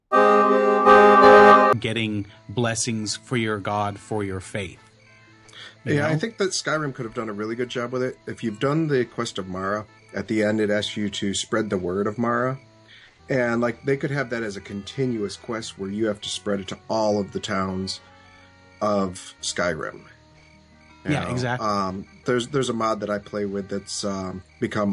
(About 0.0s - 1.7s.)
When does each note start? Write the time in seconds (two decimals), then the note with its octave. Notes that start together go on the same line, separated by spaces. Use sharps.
0.12 G#3 C4 G4 D#5
0.49 G#3 C4 G4
0.85 G#3 C4 G4 D#5
1.21 G#3 C4 G4 D5
1.33 D#5
1.46 D#5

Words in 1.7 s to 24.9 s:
getting blessings for your god for your faith You Yeah, know? I think that Skyrim could have done a really good job with it. If you've done the quest of Mara, at the end it asks you to spread the word of Mara. And like they could have that as a continuous quest where you have to spread it to all of the towns of Skyrim. You Yeah, exactly. Um, there's there's a mod that I play with that's um, become